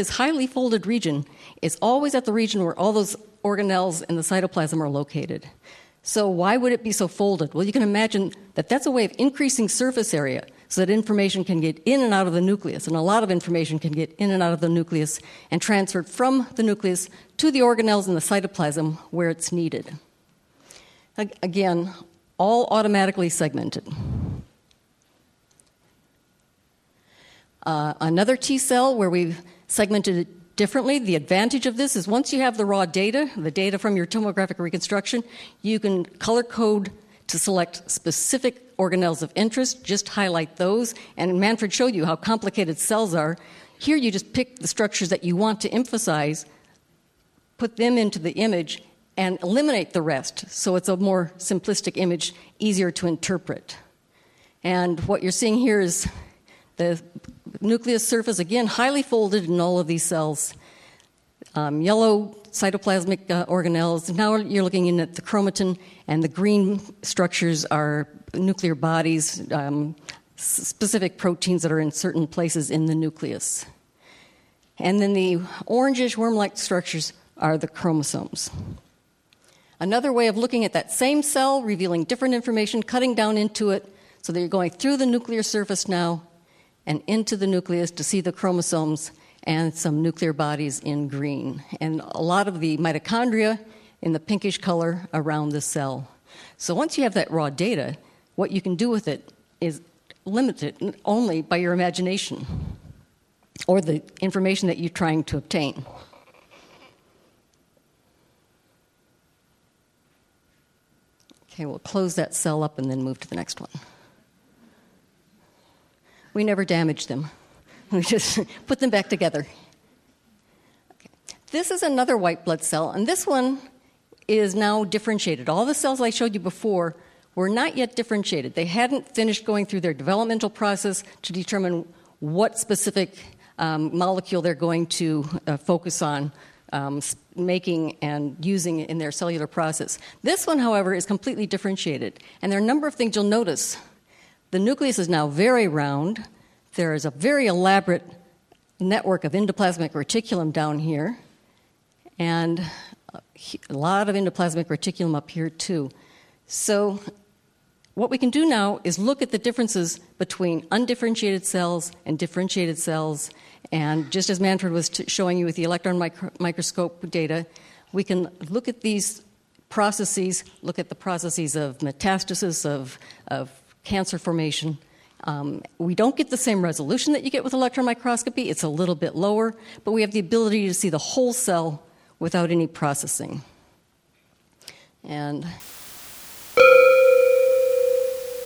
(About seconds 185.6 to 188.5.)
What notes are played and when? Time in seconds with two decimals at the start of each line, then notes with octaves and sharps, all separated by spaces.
186.57 B4 C5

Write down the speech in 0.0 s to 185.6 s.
this highly folded region is always at the region where all those organelles in the cytoplasm are located. So, why would it be so folded? Well, you can imagine that that's a way of increasing surface area so that information can get in and out of the nucleus. And a lot of information can get in and out of the nucleus and transferred from the nucleus to the organelles in the cytoplasm where it's needed. Again, all automatically segmented. Uh, another T cell where we've segmented it differently. The advantage of this is once you have the raw data, the data from your tomographic reconstruction, you can color code to select specific organelles of interest, just highlight those. And Manfred showed you how complicated cells are. Here you just pick the structures that you want to emphasize, put them into the image, and eliminate the rest so it's a more simplistic image, easier to interpret. And what you're seeing here is the nucleus surface, again, highly folded in all of these cells. Um, yellow cytoplasmic uh, organelles. Now you're looking in at the chromatin, and the green structures are nuclear bodies, um, specific proteins that are in certain places in the nucleus. And then the orangish worm like structures are the chromosomes. Another way of looking at that same cell, revealing different information, cutting down into it, so that you're going through the nuclear surface now and into the nucleus to see the chromosomes and some nuclear bodies in green. And a lot of the mitochondria in the pinkish color around the cell. So once you have that raw data, what you can do with it is limited only by your imagination or the information that you're trying to obtain. Okay, we'll close that cell up and then move to the next one. We never damage them, we just put them back together. Okay. This is another white blood cell, and this one is now differentiated. All the cells I showed you before were not yet differentiated. They hadn't finished going through their developmental process to determine what specific um, molecule they're going to uh, focus on um, making and using in their cellular process. This one, however, is completely differentiated. And there are a number of things you'll notice. The nucleus is now very round. There is a very elaborate network of endoplasmic reticulum down here, and uh, a lot of endoplasmic reticulum up here, too. So, what we can do now is look at the differences between undifferentiated cells and differentiated cells and just as Manfred was t- showing you with the electron micro- microscope data, we can look at these processes, look at the processes of metastasis, of, of cancer formation. Um, we don't get the same resolution that you get with electron microscopy, it's a little bit lower, but we have the ability to see the whole cell without any processing. And